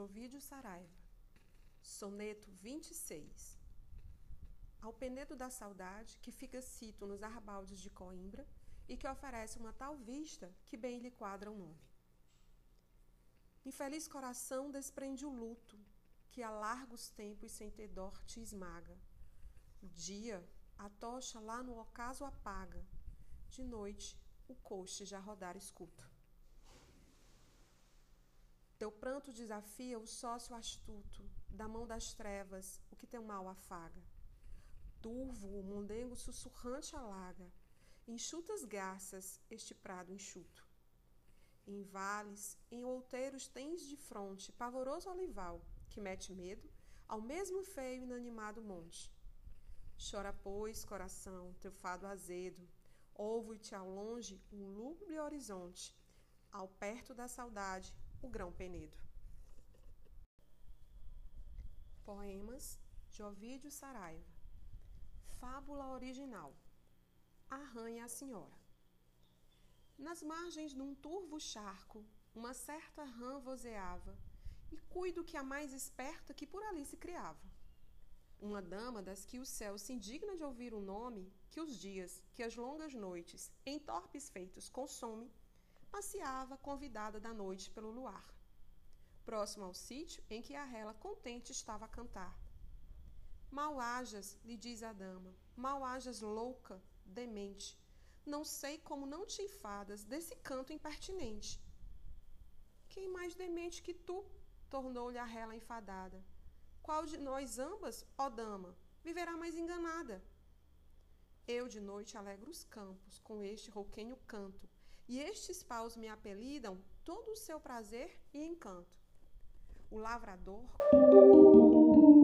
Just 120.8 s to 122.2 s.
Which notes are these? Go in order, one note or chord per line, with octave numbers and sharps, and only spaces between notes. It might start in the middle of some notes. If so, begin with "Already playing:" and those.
Already playing: D5
C4
G4
D#4
A#3
D#4
D4